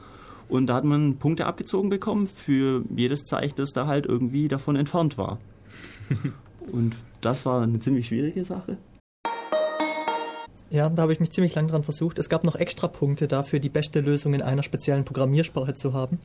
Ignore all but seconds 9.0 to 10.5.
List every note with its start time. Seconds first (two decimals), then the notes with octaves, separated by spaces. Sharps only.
9.25 A#4
9.52 D#5
9.80 D#4
10.08 A#4